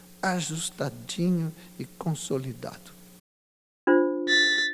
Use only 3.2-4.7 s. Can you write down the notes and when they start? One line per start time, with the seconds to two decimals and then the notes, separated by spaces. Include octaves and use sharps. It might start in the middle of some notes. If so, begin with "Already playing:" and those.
3.87 D4 F4 C5
4.29 A6 B6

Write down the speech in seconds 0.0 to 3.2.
ajustadinho e consolidado.